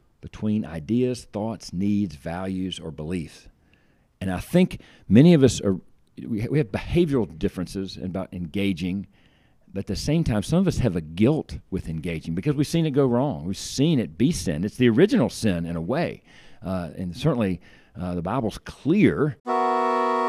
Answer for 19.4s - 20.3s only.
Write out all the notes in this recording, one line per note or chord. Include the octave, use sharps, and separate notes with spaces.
B3 F#4 A#4 E5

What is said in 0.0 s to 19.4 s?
between ideas, thoughts, needs, values, or beliefs. And I think many of us are we, we have behavioral differences about engaging, but at the same time, some of us have a guilt with engaging because we've seen it go wrong. We've seen it be sin. It's the original sin in a way. Uh, and certainly uh, the Bible's clear.